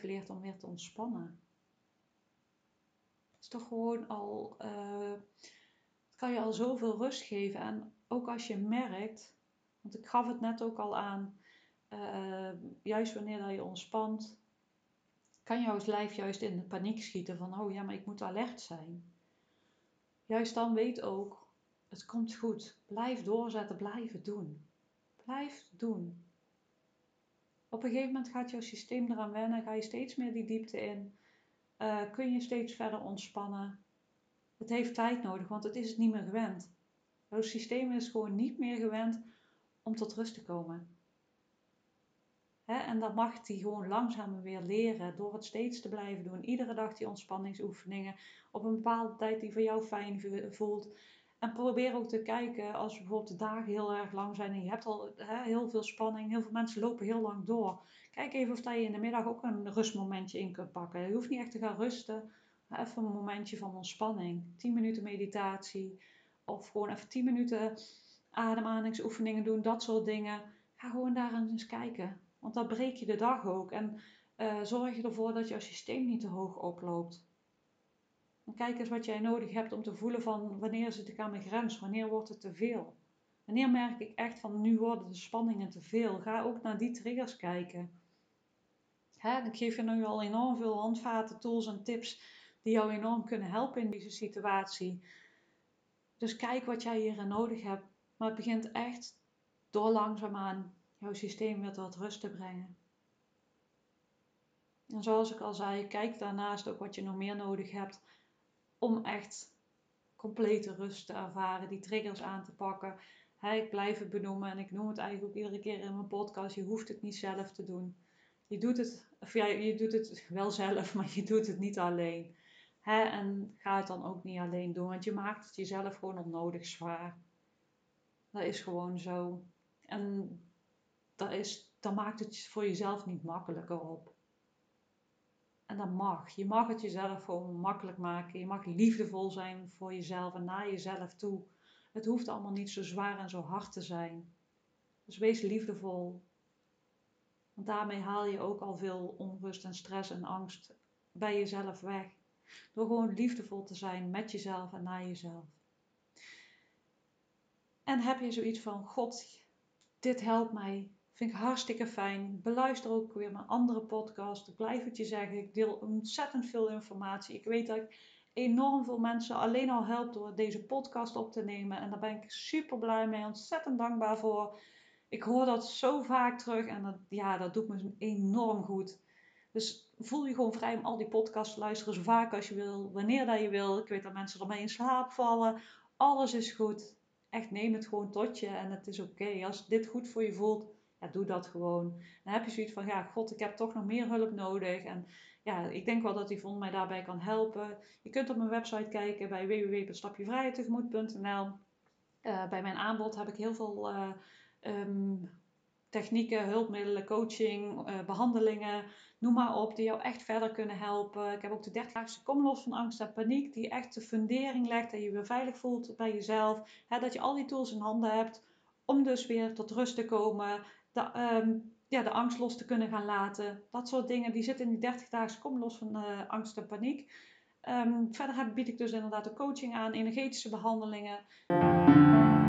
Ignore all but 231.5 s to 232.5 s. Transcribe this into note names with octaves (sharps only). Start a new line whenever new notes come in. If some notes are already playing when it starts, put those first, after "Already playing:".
Already playing: D3 F3
F2
D3
A3